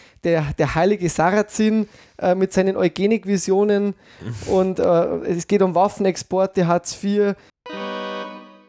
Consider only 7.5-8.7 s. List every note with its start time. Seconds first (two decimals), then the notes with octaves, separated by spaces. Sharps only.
7.66 B4
7.70 D#4
7.73 G3
7.77 C#5
7.80 B3